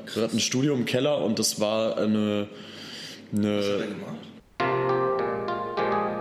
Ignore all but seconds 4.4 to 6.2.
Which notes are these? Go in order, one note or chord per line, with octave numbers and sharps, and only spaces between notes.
C3 F3 A#3 F4
G4
A#2 G#3
F4
A#2 F3 G#3 G4
G#4